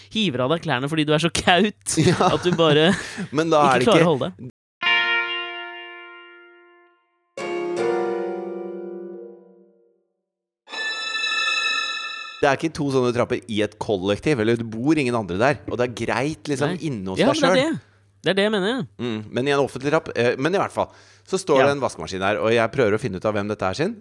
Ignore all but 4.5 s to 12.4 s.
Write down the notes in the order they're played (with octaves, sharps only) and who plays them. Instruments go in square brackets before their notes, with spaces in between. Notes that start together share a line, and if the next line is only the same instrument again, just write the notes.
[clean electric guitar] F4 A#4
[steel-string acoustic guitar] D#3 F3 G#3 C#5
F#3 G3 F4 A#4 B4 F#5
[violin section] E6 A6